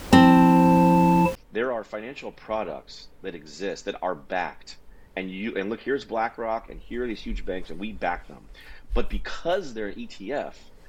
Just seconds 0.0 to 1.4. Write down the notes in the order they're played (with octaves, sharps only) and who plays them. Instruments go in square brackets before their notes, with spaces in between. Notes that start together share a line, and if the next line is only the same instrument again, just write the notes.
[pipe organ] F3 E4 A5 [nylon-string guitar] C4